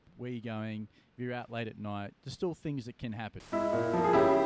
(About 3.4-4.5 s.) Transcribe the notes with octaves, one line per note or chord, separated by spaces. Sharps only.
G#3 E4
A#2
F3 A#3
G#4
C#3 E4 G4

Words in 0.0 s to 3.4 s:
where you're going. If you're out late at night, there's still things that can happen.